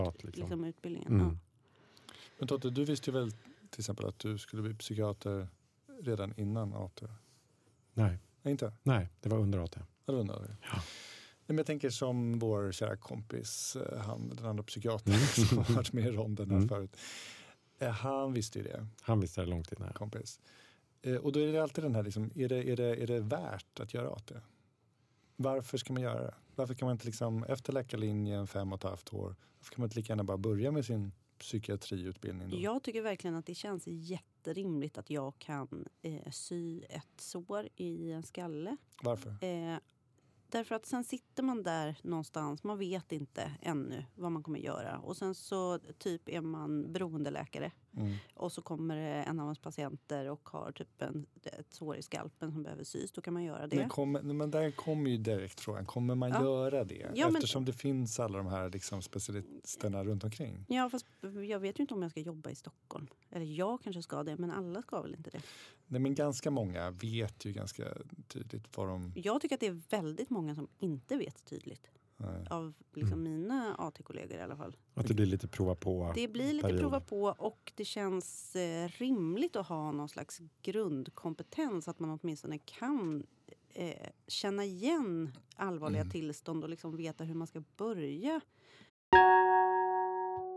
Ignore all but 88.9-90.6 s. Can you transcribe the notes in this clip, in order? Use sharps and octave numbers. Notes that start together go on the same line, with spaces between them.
F#4 A#5 G#6